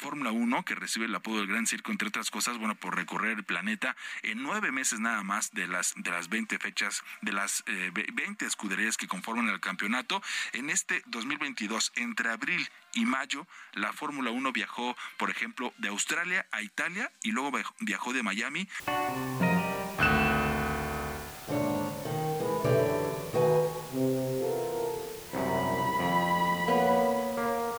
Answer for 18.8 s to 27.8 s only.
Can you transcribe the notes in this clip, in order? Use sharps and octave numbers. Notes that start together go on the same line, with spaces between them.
D4 F#4
C3
F#2 F3 A#4 D#5
G3 G4
G#1 D2 F#6 E7
D#2 G#2 D3 D4 C#5
D#3
E3 G#3
F#2 D3 E3 G4 C#5 D5
D#3 F#4 B4 G5 G#5
C3
C3 E3 B3 F4 A4 A#4
C2 F#2 B5
F2
A#3 B3 B4 C#5
A#3